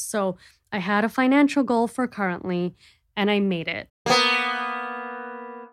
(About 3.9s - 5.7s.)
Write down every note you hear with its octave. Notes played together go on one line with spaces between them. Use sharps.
A#3 B3